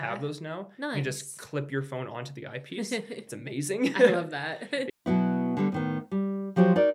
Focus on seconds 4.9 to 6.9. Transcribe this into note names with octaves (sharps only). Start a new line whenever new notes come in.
B2 F#3 B3 E4
D3 G3 B3
A2 D#3 B3
G3
F3 F#3 G4 A4 C5
D#4 F#4 A#4 D5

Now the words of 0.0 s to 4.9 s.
have those now. You just clip your phone onto the eyepiece. it's amazing. I love that.